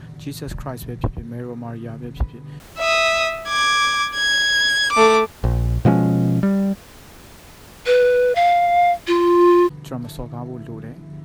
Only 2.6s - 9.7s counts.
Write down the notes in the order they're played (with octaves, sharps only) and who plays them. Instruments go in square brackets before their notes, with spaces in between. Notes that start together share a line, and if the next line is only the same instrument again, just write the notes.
[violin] E5 D#6
D6 G#6
G#6
A3 D6
[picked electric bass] A#1
B2 F3 G#3 C#4
G3
[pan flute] B4
F5
F4